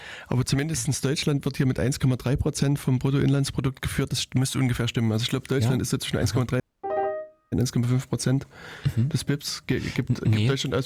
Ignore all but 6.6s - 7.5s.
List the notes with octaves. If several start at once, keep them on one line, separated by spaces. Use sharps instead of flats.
G4
D#5
G4
D#5